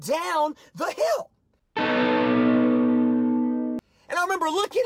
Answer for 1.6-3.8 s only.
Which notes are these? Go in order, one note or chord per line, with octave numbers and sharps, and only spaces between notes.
B3 D#4 A4